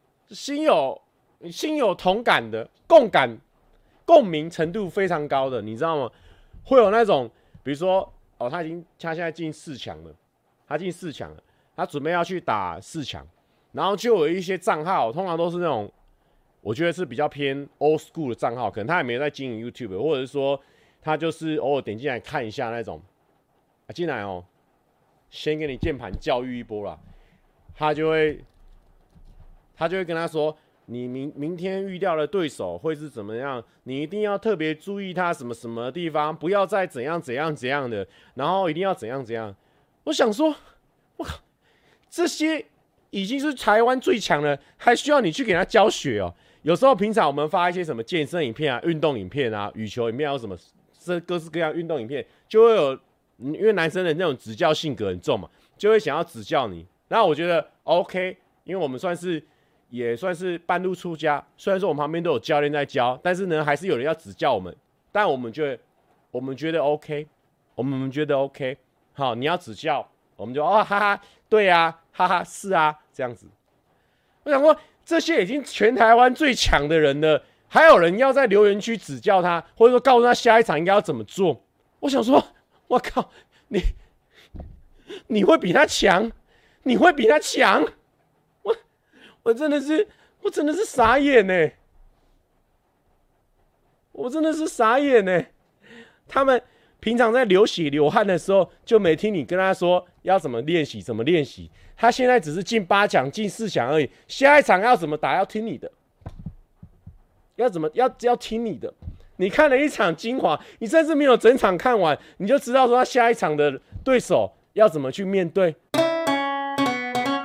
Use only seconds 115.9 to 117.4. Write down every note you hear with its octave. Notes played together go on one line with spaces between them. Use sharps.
D4
E4
C#4
C#4
B3
B3
C#4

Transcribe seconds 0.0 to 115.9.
心有心有同感的共感。共鸣程度非常高的，你知道吗？会有那种，比如说，哦，他已经他现在进四强了，他进四强了，他准备要去打四强，然后就有一些账号，通常都是那种，我觉得是比较偏 old school 的账号，可能他也没在经营 YouTube，或者是说 他就是偶尔点进来看一下那种，啊，进来哦，先给你键盘教育一波啦，他就会，他就会跟他说。你明明天遇到的对手会是怎么样？你一定要特别注意他什么什么地方，不要再怎样怎样怎样的，然后一定要怎样怎样。我想说，我靠，这些已经是台湾最强了，还需要你去给他教学哦？有时候平常我们发一些什么健身影片啊、运动影片啊、羽球影片，有什么这各式各样运动影片，就会有，因为男生的那种指教性格很重嘛，就会想要指教你。那我觉得 OK，因为我们算是。也算是半路出家，虽然说我们旁边都有教练在教，但是呢，还是有人要指教我们。但我们就，我们觉得 OK，我们觉得 OK。好，你要指教，我们就哦哈哈，对啊，哈哈，是啊，这样子。我想说，这些已经全台湾最强的人了，还有人要在留言区指教他，或者说告诉他下一场应该要怎么做。我想说，我靠，你你会比他强？你会比他强？我真的是，我真的是傻眼呢！我真的是傻眼呢。他们平常在流血流汗的时候，就没听你跟他说要怎么练习，怎么练习。他现在只是进八强、进四强而已，下一场要怎么打，要听你的。要怎么要要听你的？你看了一场精华，你甚至没有整场看完，你就知道说他下一场的对手要怎么去面对